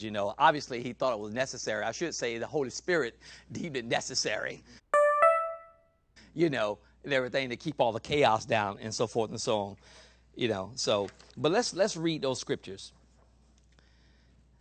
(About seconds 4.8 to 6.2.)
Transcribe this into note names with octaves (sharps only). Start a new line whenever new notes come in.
D5
E5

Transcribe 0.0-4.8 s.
You know, obviously he thought it was necessary. I should say the Holy Spirit deemed it necessary.